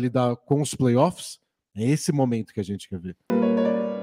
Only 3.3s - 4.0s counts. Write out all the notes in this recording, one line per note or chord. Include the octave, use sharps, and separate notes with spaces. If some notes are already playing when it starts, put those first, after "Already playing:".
Already playing: A#2 G3 A#3 B4
C#5
C#5
D5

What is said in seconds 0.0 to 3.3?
lidar com os playoffs. É esse momento que a gente quer ver.